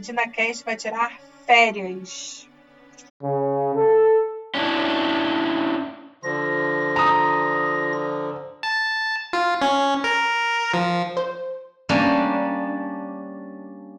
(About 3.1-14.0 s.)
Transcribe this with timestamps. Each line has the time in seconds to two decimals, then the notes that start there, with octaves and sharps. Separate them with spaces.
3.23 C#3
3.75 A4
4.54 C#4 D4 E4
6.23 D3 F3 F4 A#6
6.96 A#5 D#6
8.63 A5
9.33 F4
9.62 C#4
10.04 A#4
10.74 F3
11.17 C5
11.89 G3 A#3 C#4 D4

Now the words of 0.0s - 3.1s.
O DinaCast vai tirar férias.